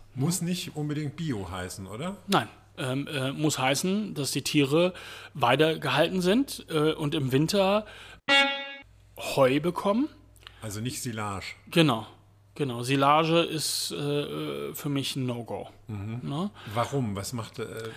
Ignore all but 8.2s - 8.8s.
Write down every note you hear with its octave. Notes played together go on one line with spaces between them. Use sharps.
C#4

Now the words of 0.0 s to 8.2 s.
Muss nicht unbedingt Bio heißen, oder? Nein. Ähm, äh, muss heißen, dass die Tiere weitergehalten sind äh, und im Winter